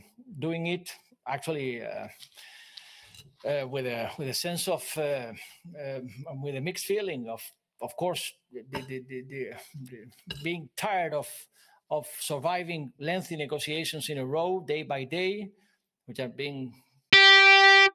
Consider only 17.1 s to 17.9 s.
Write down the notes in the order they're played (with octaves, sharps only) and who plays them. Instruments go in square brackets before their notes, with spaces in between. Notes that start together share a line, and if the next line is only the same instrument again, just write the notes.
[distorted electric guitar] G4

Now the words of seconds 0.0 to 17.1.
doing it actually uh, with a with a sense of uh, uh, with a mixed feeling of of course the, the, the, being tired of of surviving lengthy negotiations in a row day by day, which have been